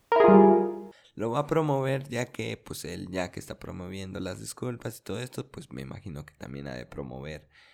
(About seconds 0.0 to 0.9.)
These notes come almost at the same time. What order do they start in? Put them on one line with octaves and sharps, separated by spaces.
A#4 E4 G#4 F4 G3